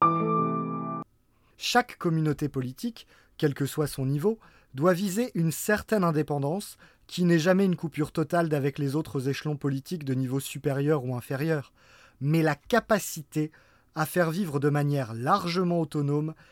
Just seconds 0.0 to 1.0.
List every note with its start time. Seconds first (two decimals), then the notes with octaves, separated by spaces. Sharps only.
0.02 E3 D6
0.20 A3
0.38 C3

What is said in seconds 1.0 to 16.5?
Chaque communauté politique, quel que soit son niveau, doit viser une certaine indépendance qui n'est jamais une coupure totale d'avec les autres échelons politiques de niveau supérieur ou inférieur, mais la capacité à faire vivre de manière largement autonome